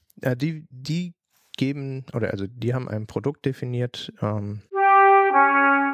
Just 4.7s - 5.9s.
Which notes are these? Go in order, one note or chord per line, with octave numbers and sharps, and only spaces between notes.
G4
C#4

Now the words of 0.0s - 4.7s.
Die, die geben, oder also die haben ein Produkt definiert, ähm,